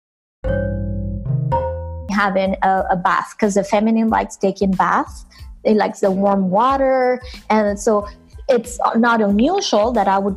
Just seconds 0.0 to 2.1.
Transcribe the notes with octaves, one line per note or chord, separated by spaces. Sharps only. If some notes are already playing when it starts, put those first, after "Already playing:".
A1 G2 E3 C5 C#5
C3 D#3
E2 C5 A#5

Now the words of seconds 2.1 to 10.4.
having a, a bath because the feminine likes taking baths it likes the warm water. And so it's not unusual that I would